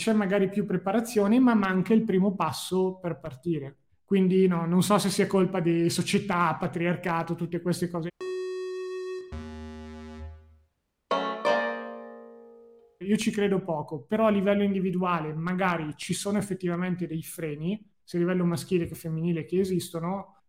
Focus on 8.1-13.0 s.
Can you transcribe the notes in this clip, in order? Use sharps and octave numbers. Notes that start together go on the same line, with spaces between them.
F#4
D#2
F#3 A3 C#4
A#3 G#4 C5 D5